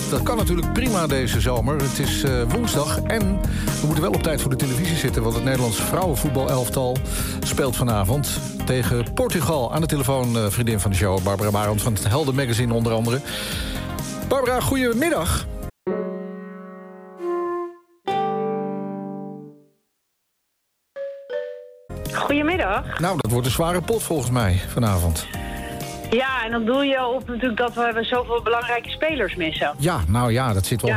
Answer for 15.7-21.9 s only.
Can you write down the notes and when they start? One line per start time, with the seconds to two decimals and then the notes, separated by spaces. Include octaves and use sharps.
15.87 F#3 G#3
17.19 F4
18.08 D3 G3 A3 B3 G4
20.96 C#5
21.30 B4 D5